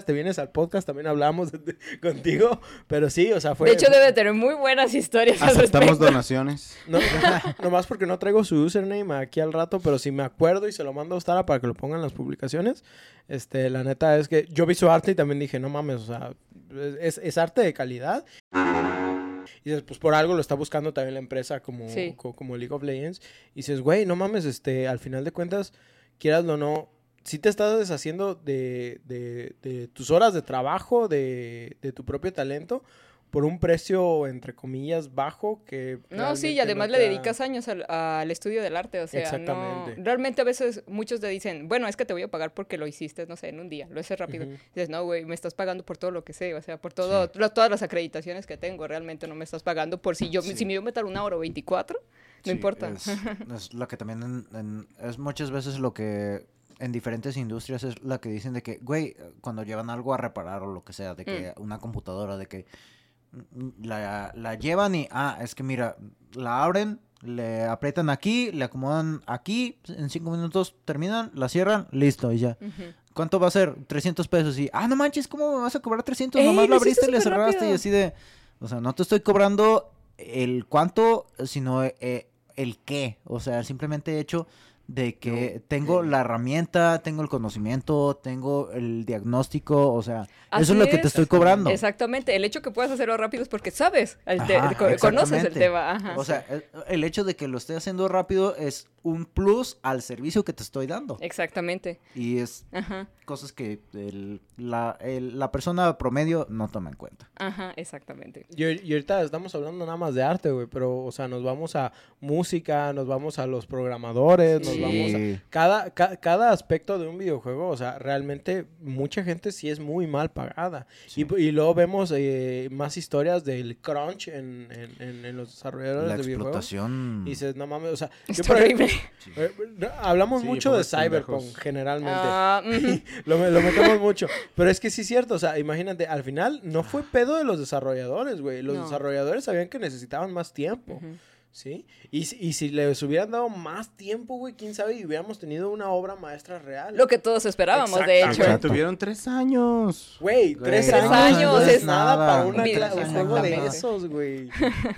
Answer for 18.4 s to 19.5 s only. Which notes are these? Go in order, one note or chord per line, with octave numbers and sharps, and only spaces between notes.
F#2
F2
E2
F#2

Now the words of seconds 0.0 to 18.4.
te vienes al podcast, también hablamos de- contigo. Pero sí, o sea, fue... De hecho, debe tener muy buenas historias Aceptamos donaciones. No, nomás porque no traigo su username aquí al rato, pero si me acuerdo y se lo mando a Ostara para que lo pongan en las publicaciones. Este, la neta es que yo vi su arte y también dije, no mames, o sea, es, es arte de calidad.